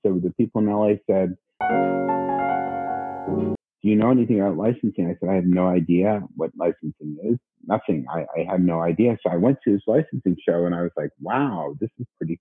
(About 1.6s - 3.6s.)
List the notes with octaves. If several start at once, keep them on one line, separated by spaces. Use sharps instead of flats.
F#5
C#3 F#3 A#3 F5
A5
G#5
F5
F#5
F5
F#5
G2 D#3 F#3 A3